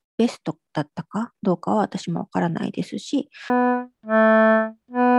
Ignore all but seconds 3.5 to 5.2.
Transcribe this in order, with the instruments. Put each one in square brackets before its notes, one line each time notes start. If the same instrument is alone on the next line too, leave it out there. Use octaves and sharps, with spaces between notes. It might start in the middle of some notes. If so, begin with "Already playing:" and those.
Already playing: [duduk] B3
A3
B3